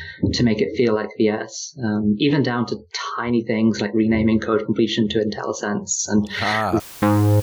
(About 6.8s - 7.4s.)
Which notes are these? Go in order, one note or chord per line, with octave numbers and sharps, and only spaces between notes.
G#2